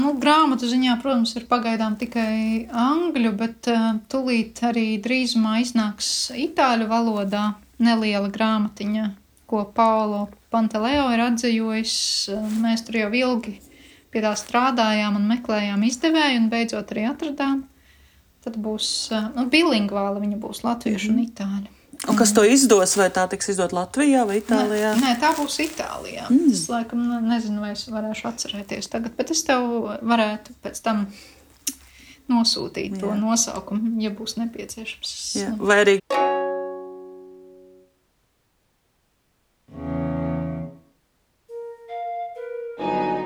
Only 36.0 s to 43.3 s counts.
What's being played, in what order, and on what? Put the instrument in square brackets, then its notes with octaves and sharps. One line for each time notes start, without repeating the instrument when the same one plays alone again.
[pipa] F#3 C#4 C#5
[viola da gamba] E2 C#3
[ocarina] A#4
[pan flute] F5
[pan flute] A#4 [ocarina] B4
[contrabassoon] G1 [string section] F#3 B3 D#4 [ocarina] F#4 [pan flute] G#5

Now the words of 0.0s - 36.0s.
nu, grāmatu ziņā, protams, ir pagaidām tikai angļu, bet uh, tūlīt arī drīzumā iznāks itāļu valodā neliela grāmatiņa, ko Paulo Panteleo ir atzījis. Mēs tur jau ilgi pie tā strādājām un meklējām izdevēju, un beidzot arī atradām. Tad būs nu, bilingvāli, viņa būs latviešu mm un itāļu. Un kas to izdos, vai tā tiks izdot Latvijā vai Itālijā? Nē, nē tā būs Itālijā. Mm. Es laikam nezinu, vai es varēšu atcerēties tagad, bet es tev varētu pēc tam nosūtīt Jā. to nosaukumu, ja būs nepieciešams. Jā. Vai arī